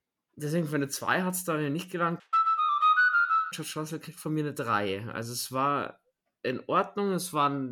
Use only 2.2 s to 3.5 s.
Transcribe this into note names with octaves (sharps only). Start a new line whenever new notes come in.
E6
E6
D#6
D6
D#6
F#6
F6
E6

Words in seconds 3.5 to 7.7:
George Russell kriegt von mir eine 3. Also es war in Ordnung, es war